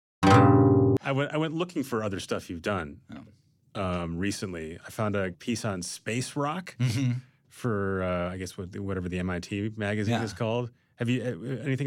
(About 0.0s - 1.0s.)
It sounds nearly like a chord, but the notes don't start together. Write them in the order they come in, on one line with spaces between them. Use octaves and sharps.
G2 G3 A#2 C#3